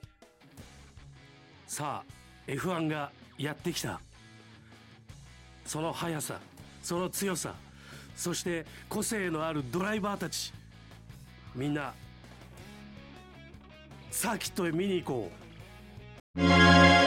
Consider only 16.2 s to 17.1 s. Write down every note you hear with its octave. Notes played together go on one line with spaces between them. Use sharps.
F2 C#4 F5 C6 G#6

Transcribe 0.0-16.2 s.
ます。さあ F1 がやってきた。その速さその強さそして個性のあるドライバーたち。みんなサーキットへ見に行こう